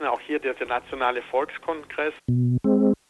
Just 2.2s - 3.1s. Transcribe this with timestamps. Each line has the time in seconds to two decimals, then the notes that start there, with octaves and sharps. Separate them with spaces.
2.28 B2
2.64 G#3 C4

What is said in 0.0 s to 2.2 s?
auch hier der, der nationale Volkskongress,